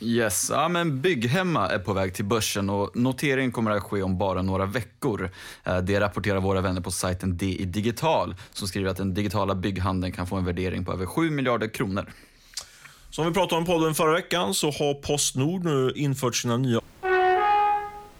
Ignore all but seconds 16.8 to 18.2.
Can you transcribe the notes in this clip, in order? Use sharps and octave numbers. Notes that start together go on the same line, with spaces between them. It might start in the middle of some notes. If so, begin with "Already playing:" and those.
F#4
G#4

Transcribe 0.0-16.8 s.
Yes, ja, men Bygghemma är på väg till börsen och noteringen kommer att ske om bara några veckor. Eh, det rapporterar våra vänner på sajten DI Digital som skriver att den digitala bygghandeln kan få en värdering på över 7 miljarder kronor. Som vi pratade om i podden förra veckan så har Postnord nu infört sina nya